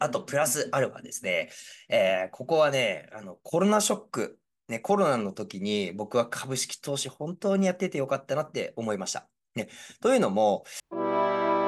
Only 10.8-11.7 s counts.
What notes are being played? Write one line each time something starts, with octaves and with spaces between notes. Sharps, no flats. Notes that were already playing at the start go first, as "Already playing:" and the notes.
B2 G3 E4